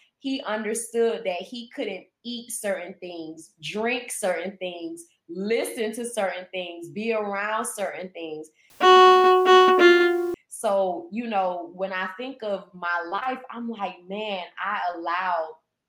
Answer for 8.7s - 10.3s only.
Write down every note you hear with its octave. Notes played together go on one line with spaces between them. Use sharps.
F#4
F#4
F4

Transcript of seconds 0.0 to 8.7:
He understood that he couldn't eat certain things, drink certain things, listen to certain things, be around certain things.